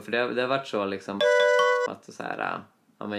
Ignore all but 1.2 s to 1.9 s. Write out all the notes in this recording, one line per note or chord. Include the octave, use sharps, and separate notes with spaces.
B4 D5
D5
C#6